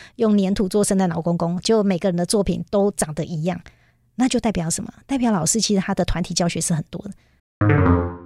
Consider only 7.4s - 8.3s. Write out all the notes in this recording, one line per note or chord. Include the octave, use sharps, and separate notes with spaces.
G#2
D3
F#2
F2